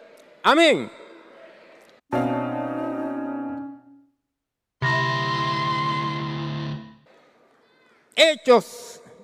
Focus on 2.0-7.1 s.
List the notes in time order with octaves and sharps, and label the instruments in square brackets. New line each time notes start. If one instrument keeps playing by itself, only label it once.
[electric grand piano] B2 C4 F5 [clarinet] C#4 [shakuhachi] D#4 [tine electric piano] C#5 D5 A5
[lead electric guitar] D2 E4 [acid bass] C3 [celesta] B5 A#6 [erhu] C6